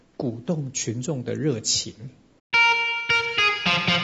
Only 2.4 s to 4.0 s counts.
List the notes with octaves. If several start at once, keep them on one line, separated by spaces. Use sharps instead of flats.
A#4
A#4
G#4
F3
F3